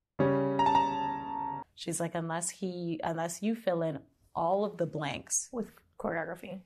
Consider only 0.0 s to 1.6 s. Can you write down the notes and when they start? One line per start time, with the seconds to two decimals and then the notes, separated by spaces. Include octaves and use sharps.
0.19 C#3 G3 C#4
0.59 A#5
0.66 A5
0.75 A#5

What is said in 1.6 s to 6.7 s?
She's like, unless he, unless you fill in all of the blanks With choreography.